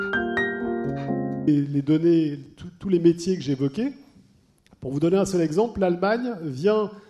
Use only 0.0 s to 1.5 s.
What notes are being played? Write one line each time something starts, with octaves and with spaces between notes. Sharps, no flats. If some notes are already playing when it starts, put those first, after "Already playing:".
Already playing: G3 F6
A#3 F4 G6
G3 A#6
A#3 F4
C#3
G#3 C4 F4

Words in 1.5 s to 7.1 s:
données, tous les métiers que j'évoquais. Pour vous donner un seul exemple, l'Allemagne vient